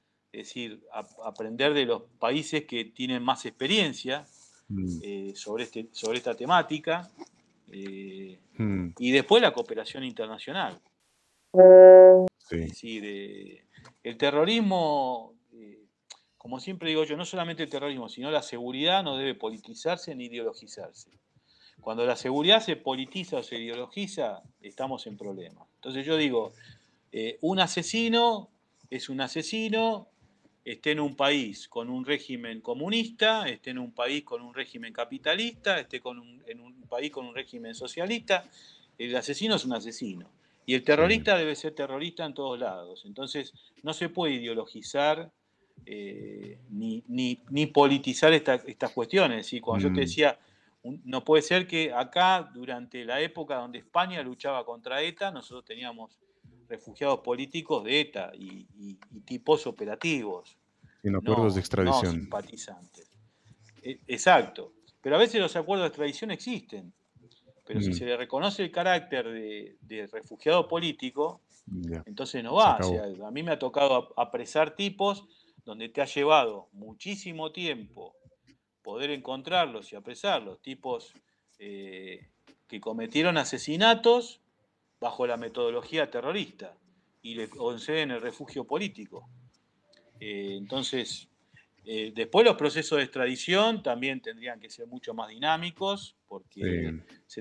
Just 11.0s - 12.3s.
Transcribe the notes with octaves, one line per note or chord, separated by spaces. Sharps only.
F#3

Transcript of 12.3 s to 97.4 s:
Es decir, eh, el terrorismo, como siempre digo yo, no solamente el terrorismo, sino la seguridad no debe politizarse ni ideologizarse. Cuando la seguridad se politiza o se ideologiza, estamos en problemas. Entonces yo digo, eh, un asesino es un asesino, esté en un país con un régimen comunista, esté en un país con un régimen capitalista, esté en un país con un régimen socialista, el asesino es un asesino. Y el terrorista debe ser terrorista en todos lados. Entonces no se puede ideologizar eh, ni, politizar estas cuestiones. y Cuando yo te mm. decía, no puede ser que acá, durante la época donde España luchaba contra ETA, nosotros teníamos refugiados políticos de ETA y, tipos operativos. En acuerdos de extradición. No simpatizantes. E, exacto. Pero a veces los acuerdos de extradición existen. Pero si mm. se le reconoce el carácter de, refugiado político, entonces no va. a mí me ha tocado apresar tipos donde te ha llevado muchísimo tiempo poder encontrarlos y apresarlos, tipos eh, que cometieron asesinatos bajo la metodología terrorista y le conceden el refugio político. Eh, entonces, eh, después los procesos de extradición también tendrían que ser mucho más dinámicos porque se